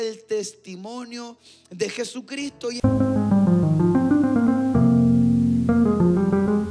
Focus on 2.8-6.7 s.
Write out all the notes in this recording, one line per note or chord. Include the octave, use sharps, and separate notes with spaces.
G#2 C4
C4
G#3
G3
F3
D#3
F3
C4
D4
C4
A#3
C4
F2 C3 A#3
A#3
G#3
F3
G3
G3
G#3